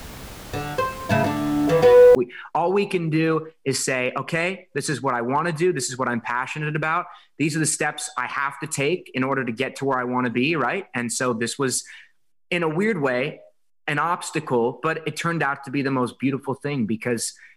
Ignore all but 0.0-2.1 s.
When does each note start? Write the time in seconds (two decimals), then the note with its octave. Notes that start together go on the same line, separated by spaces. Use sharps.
0.53 D3
0.78 C5
1.09 C#3 A3 E4
1.24 D3 D4
1.69 D#3 E3
1.82 B3 F#4 B4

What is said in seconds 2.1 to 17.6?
We all we can do is say, okay, this is what I want to do. This is what I'm passionate about. These are the steps I have to take in order to get to where I want to be, right? And so this was in a weird way, an obstacle, but it turned out to be the most beautiful thing because